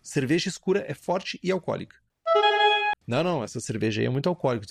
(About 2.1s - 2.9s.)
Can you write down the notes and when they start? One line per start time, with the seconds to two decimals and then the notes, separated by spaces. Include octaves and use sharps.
2.27 E5
2.35 G#4
2.43 G#5
2.51 G#4
2.59 G#5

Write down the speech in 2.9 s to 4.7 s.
Não, não, essa cerveja aí é muito alcoólica.